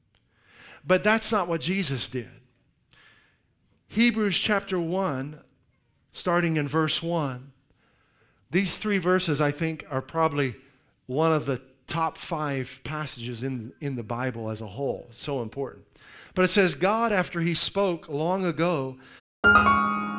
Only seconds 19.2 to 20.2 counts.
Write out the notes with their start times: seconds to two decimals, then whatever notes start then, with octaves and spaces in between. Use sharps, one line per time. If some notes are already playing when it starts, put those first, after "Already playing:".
19.44 G#3 F6
19.55 D#6
19.66 C#6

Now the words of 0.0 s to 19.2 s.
But that's not what Jesus did. Hebrews chapter 1 starting in verse 1 these three verses, I think, are probably one of the top five passages in, in the Bible as a whole. So important. But it says, God, after he spoke long ago